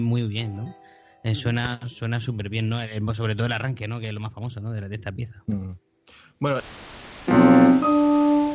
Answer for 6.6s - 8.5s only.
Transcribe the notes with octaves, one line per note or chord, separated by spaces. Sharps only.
B1 F3 C4
D4 D#6